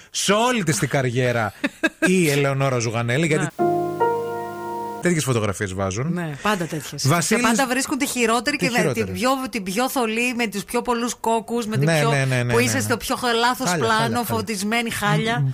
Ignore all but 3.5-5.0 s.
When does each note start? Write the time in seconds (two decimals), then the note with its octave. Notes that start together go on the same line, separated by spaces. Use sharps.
3.59 G#2 D#3 G#3 F4 F5
4.00 A#4 A#5